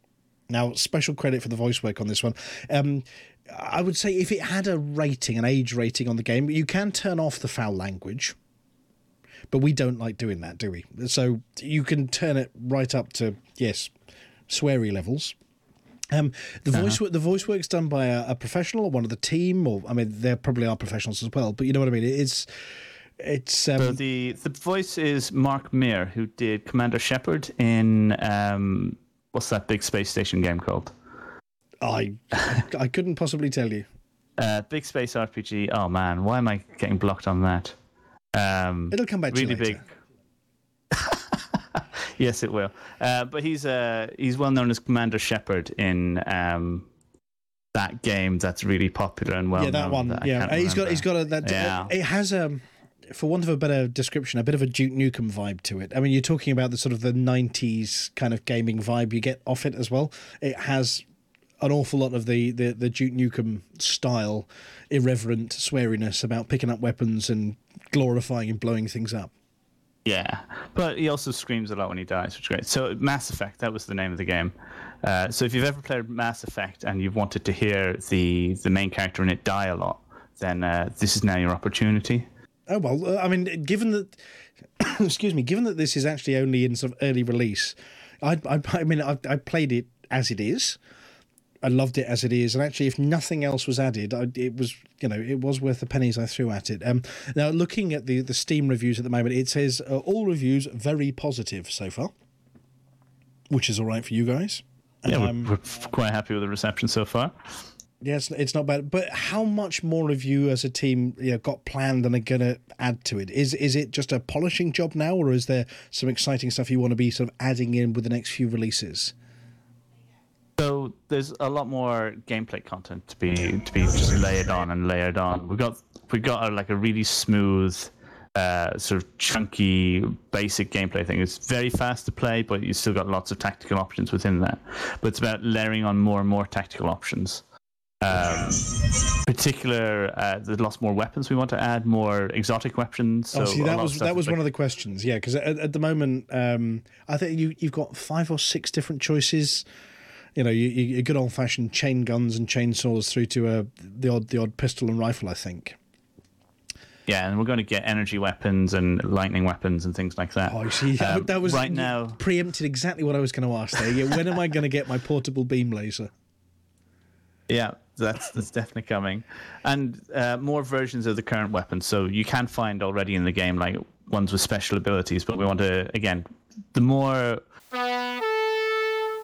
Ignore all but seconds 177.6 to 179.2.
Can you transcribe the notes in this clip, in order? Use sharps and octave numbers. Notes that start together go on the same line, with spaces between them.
B3
A4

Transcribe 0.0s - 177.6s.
Now, special credit for the voice work on this one. Um, I would say if it had a rating, an age rating on the game, you can turn off the foul language, but we don't like doing that, do we? So you can turn it right up to yes, sweary levels. Um, the Uh-huh. voice the voice work's done by a, a professional or one of the team, or I mean, there probably are professionals as well. But you know what I mean? It's it's um, so the the voice is Mark Meer, who did Commander Shepard in um, what's that big space station game called? I I couldn't possibly tell you. Uh, big space RPG. Oh man, why am I getting blocked on that? Um, It'll come back to you really big. yes, it will. Uh, but he's uh, he's well known as Commander Shepard in um, that game that's really popular and well. Known. Yeah, that one. that yeah, he's got he's got a that. Yeah. It has a, for want of a better description, a bit of a Duke Nukem vibe to it. I mean, you're talking about the sort of the '90s kind of gaming vibe you get off it as well. It has an awful lot of the the, the Duke Nukem style, irreverent sweariness about picking up weapons and glorifying and blowing things up. Yeah, but he also screams a lot when he dies, which is great. So Mass Effect, that was the name of the game. Uh, so if you've ever played Mass Effect and you've wanted to hear the the main character in it die a lot, then uh, this is now your opportunity. Oh well, uh, I mean, given that, excuse me, given that this is actually only in sort of early release, I, I, I mean, I, I played it as it is. I loved it as it is, and actually, if nothing else was added, I, it was you know it was worth the pennies I threw at it. Um, now, looking at the the Steam reviews at the moment, it says uh, all reviews very positive so far, which is all right for you guys. Yeah, Um, we're, we're quite happy with the reception so far. Yeah, it's, it's not bad. But how much more of you as a team you know, got planned and are going to add to it? Is is it just a polishing job now, or is there some exciting stuff you want to be sort of adding in with the next few releases? So there's a lot more gameplay content to be to be just layered on and layered on. We got we got a, like a really smooth, uh, sort of chunky, basic gameplay thing. It's very fast to play, but you still got lots of tactical options within that. But it's about layering on more and more tactical options. Um, particular, uh, there's lots more weapons we want to add, more exotic weapons. So oh, see, that was that was like- one of the questions. Yeah, because at, at the moment, um, I think you you've got five or six different choices. You know, you, you, your good old fashioned chain guns and chainsaws through to uh, the odd the odd pistol and rifle. I think. Yeah, and we're going to get energy weapons and lightning weapons and things like that. Oh, you see, that, Um, that was right now. preempted exactly what I was going to ask there. Yeah, when am I going to get my portable beam laser? Yeah, that's that's definitely coming, and uh, more versions of the current weapons. So you can find already in the game like ones with special abilities, but we want to again. The more,